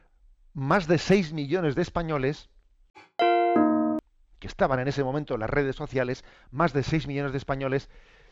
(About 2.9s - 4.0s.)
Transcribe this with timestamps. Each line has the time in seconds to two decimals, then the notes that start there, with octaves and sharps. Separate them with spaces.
3.19 F4 A#4 F5
3.56 A#3 D#4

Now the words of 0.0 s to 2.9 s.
más de 6 millones de españoles,